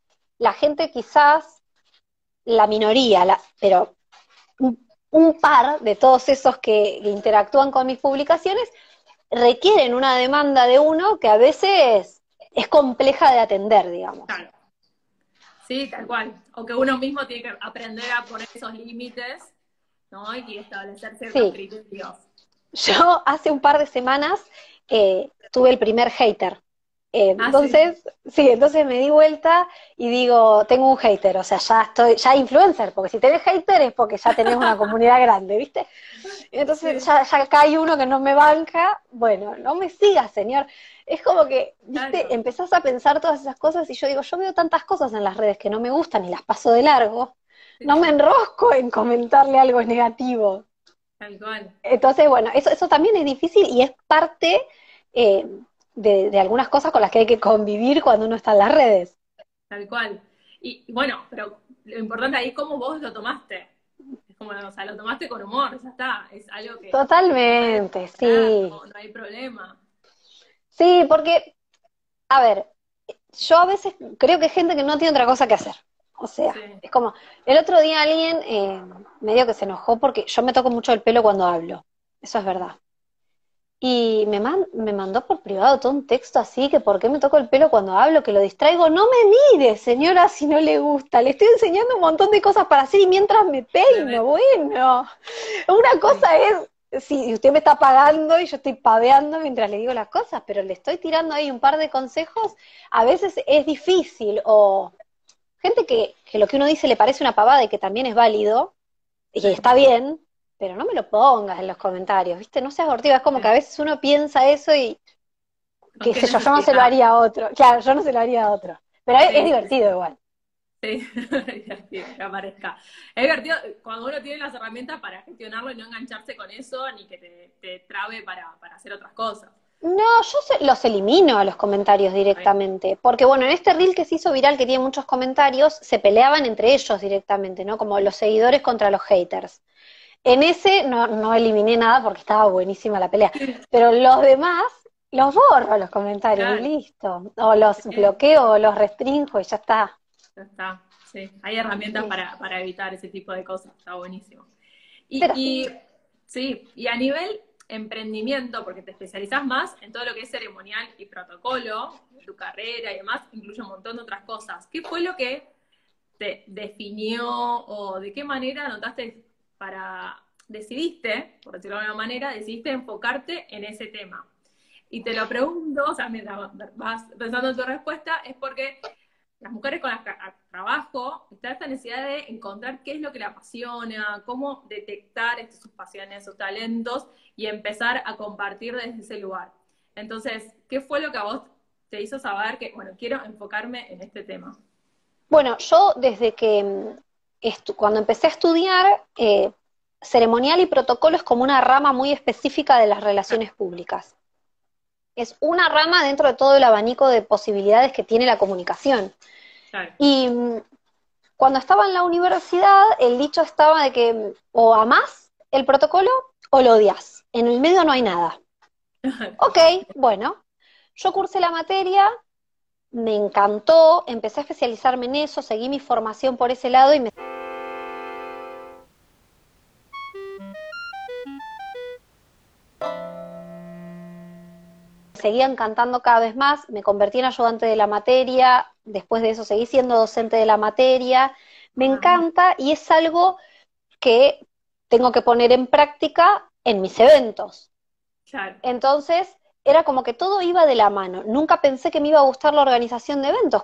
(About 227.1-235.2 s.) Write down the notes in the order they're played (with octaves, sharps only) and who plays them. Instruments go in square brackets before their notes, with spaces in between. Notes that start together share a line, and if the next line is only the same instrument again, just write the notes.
[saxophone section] C4 F4 G4 A4 B4 C5
[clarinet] C#6
G4
G3
D#5
F6
G5
B4
C#4
A5
G5
B4
[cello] F3 [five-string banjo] C4 D4 B5 [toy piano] D#5 [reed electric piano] E5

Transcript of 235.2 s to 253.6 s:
seguía encantando cada vez más, me convertí en ayudante de la materia, después de eso seguí siendo docente de la materia, me encanta y es algo que tengo que poner en práctica en mis eventos. Entonces, era como que todo iba de la mano. Nunca pensé que me iba a gustar la organización de eventos.